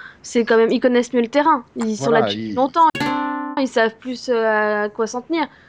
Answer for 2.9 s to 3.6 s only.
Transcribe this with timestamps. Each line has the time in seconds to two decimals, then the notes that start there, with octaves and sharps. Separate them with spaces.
2.95 C#5
3.00 D4
3.06 C4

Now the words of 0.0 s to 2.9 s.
C'est quand même, ils connaissent mieux le terrain, ils sont Voilà, là depuis ils- longtemps,